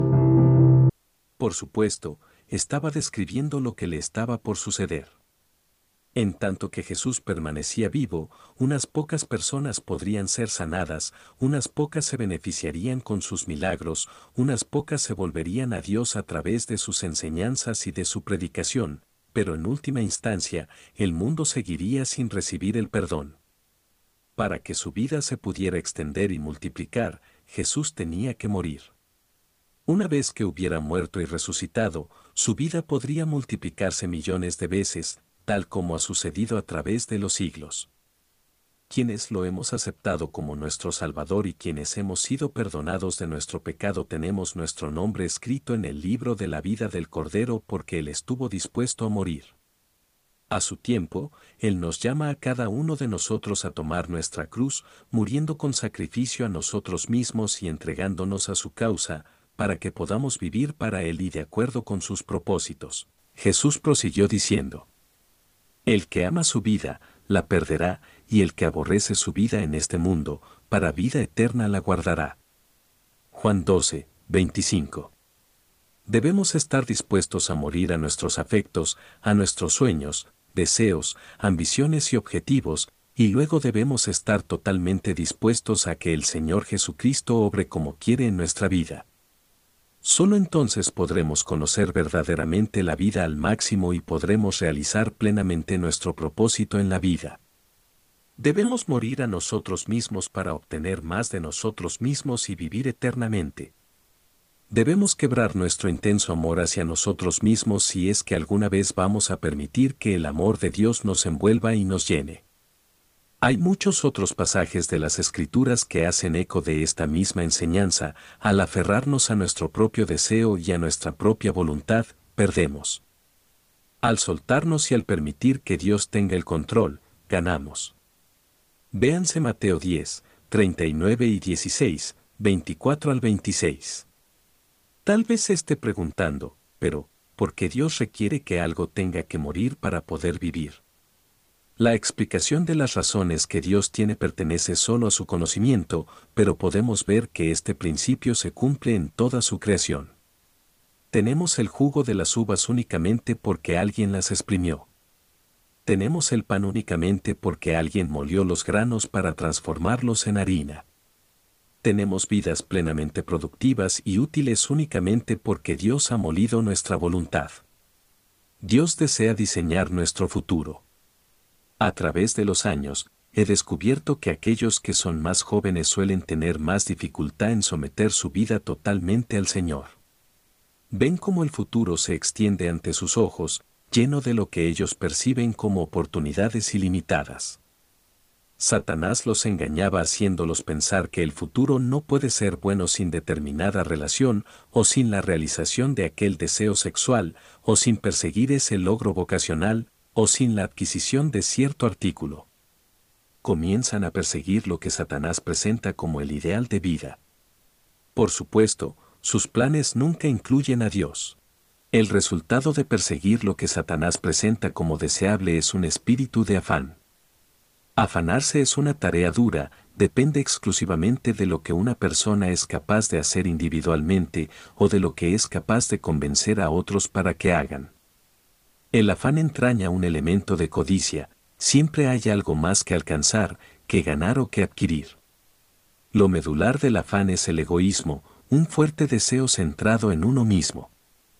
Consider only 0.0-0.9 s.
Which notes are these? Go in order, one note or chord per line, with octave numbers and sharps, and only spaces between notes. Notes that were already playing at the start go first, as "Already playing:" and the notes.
Already playing: C2 C3 E3
C2
C3 E3
C2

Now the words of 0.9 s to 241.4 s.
Por supuesto, estaba describiendo lo que le estaba por suceder. En tanto que Jesús permanecía vivo, unas pocas personas podrían ser sanadas, unas pocas se beneficiarían con sus milagros, unas pocas se volverían a Dios a través de sus enseñanzas y de su predicación, pero en última instancia, el mundo seguiría sin recibir el perdón. Para que su vida se pudiera extender y multiplicar, Jesús tenía que morir. Una vez que hubiera muerto y resucitado, su vida podría multiplicarse millones de veces, tal como ha sucedido a través de los siglos. Quienes lo hemos aceptado como nuestro Salvador y quienes hemos sido perdonados de nuestro pecado tenemos nuestro nombre escrito en el libro de la vida del Cordero porque Él estuvo dispuesto a morir. A su tiempo, Él nos llama a cada uno de nosotros a tomar nuestra cruz, muriendo con sacrificio a nosotros mismos y entregándonos a su causa, para que podamos vivir para Él y de acuerdo con sus propósitos. Jesús prosiguió diciendo, El que ama su vida, la perderá, y el que aborrece su vida en este mundo, para vida eterna la guardará. Juan 12, 25. Debemos estar dispuestos a morir a nuestros afectos, a nuestros sueños, deseos, ambiciones y objetivos, y luego debemos estar totalmente dispuestos a que el Señor Jesucristo obre como quiere en nuestra vida. Solo entonces podremos conocer verdaderamente la vida al máximo y podremos realizar plenamente nuestro propósito en la vida. Debemos morir a nosotros mismos para obtener más de nosotros mismos y vivir eternamente. Debemos quebrar nuestro intenso amor hacia nosotros mismos si es que alguna vez vamos a permitir que el amor de Dios nos envuelva y nos llene. Hay muchos otros pasajes de las Escrituras que hacen eco de esta misma enseñanza, al aferrarnos a nuestro propio deseo y a nuestra propia voluntad, perdemos. Al soltarnos y al permitir que Dios tenga el control, ganamos. Véanse Mateo 10, 39 y 16, 24 al 26. Tal vez esté preguntando, pero, ¿por qué Dios requiere que algo tenga que morir para poder vivir? La explicación de las razones que Dios tiene pertenece solo a su conocimiento, pero podemos ver que este principio se cumple en toda su creación. Tenemos el jugo de las uvas únicamente porque alguien las exprimió. Tenemos el pan únicamente porque alguien molió los granos para transformarlos en harina tenemos vidas plenamente productivas y útiles únicamente porque Dios ha molido nuestra voluntad. Dios desea diseñar nuestro futuro. A través de los años, he descubierto que aquellos que son más jóvenes suelen tener más dificultad en someter su vida totalmente al Señor. Ven cómo el futuro se extiende ante sus ojos, lleno de lo que ellos perciben como oportunidades ilimitadas. Satanás los engañaba haciéndolos pensar que el futuro no puede ser bueno sin determinada relación, o sin la realización de aquel deseo sexual, o sin perseguir ese logro vocacional, o sin la adquisición de cierto artículo. Comienzan a perseguir lo que Satanás presenta como el ideal de vida. Por supuesto, sus planes nunca incluyen a Dios. El resultado de perseguir lo que Satanás presenta como deseable es un espíritu de afán. Afanarse es una tarea dura, depende exclusivamente de lo que una persona es capaz de hacer individualmente o de lo que es capaz de convencer a otros para que hagan. El afán entraña un elemento de codicia, siempre hay algo más que alcanzar, que ganar o que adquirir. Lo medular del afán es el egoísmo, un fuerte deseo centrado en uno mismo.